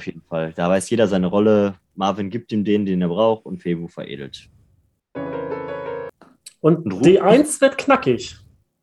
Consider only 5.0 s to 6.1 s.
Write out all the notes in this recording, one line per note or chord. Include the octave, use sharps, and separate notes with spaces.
F2 C#3 E3 B4 C#5
B4
A#4 C5
A4 B4
B4 C#5
A#4 C5